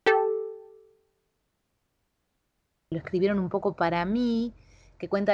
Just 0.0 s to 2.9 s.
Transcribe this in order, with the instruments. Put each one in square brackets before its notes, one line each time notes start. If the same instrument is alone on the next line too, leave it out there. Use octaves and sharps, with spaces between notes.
[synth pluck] G4 A4